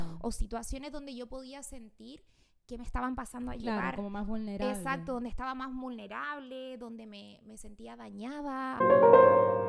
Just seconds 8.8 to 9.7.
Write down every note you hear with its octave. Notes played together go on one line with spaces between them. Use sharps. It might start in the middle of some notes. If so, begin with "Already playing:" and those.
Already playing: A#2 F#3 C5
C#5
A#4
C5
C#5